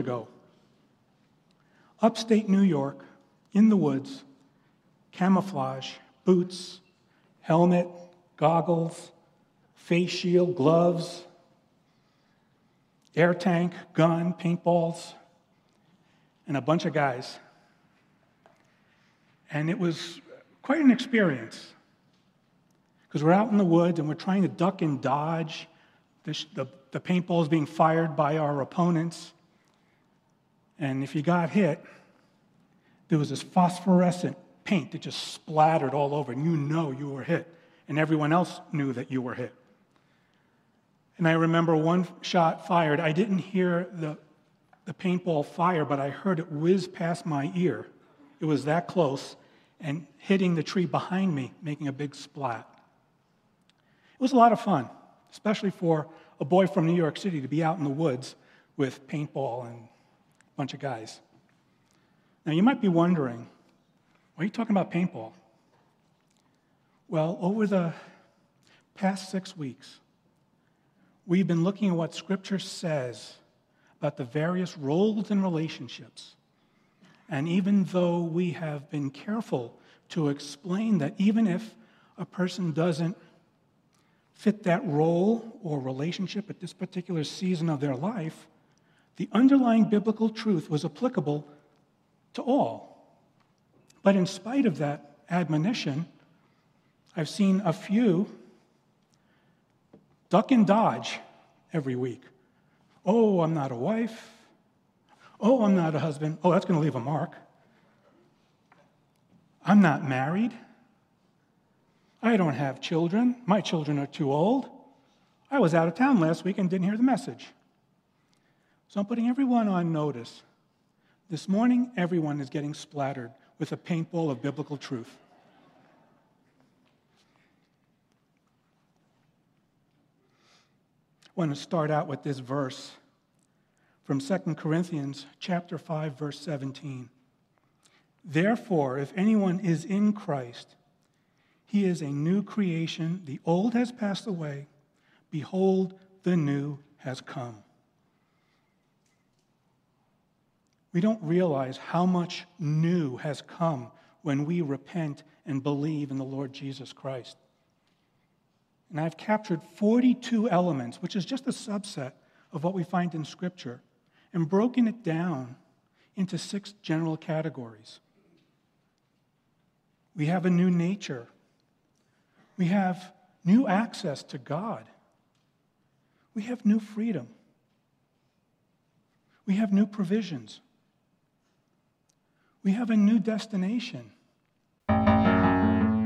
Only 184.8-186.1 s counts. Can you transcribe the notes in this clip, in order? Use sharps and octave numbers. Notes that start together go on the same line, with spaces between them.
A1
A1
F#2
F#2
A2
A2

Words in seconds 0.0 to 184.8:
ago. Upstate New York, in the woods, camouflage, boots, helmet, goggles, face shield, gloves, air tank, gun, paintballs, and a bunch of guys. And it was quite an experience because we're out in the woods and we're trying to duck and dodge the, the, the paintballs being fired by our opponents. And if you got hit, there was this phosphorescent paint that just splattered all over, and you know you were hit, and everyone else knew that you were hit. And I remember one shot fired. I didn't hear the, the paintball fire, but I heard it whiz past my ear. It was that close and hitting the tree behind me, making a big splat. It was a lot of fun, especially for a boy from New York City to be out in the woods with paintball and a bunch of guys. Now, you might be wondering, why are you talking about paintball? Well, over the past six weeks, we've been looking at what Scripture says about the various roles and relationships. And even though we have been careful to explain that even if a person doesn't fit that role or relationship at this particular season of their life, the underlying biblical truth was applicable to all. But in spite of that admonition, I've seen a few duck and dodge every week. Oh, I'm not a wife. Oh, I'm not a husband. Oh, that's going to leave a mark. I'm not married. I don't have children. My children are too old. I was out of town last week and didn't hear the message. So I'm putting everyone on notice. This morning, everyone is getting splattered with a paintball of biblical truth. I want to start out with this verse from 2 Corinthians chapter 5 verse 17. Therefore, if anyone is in Christ, he is a new creation. The old has passed away. Behold, the new has come. We don't realize how much new has come when we repent and believe in the Lord Jesus Christ. And I've captured 42 elements, which is just a subset of what we find in Scripture, and broken it down into six general categories. We have a new nature, we have new access to God, we have new freedom, we have new provisions, we have a new destination.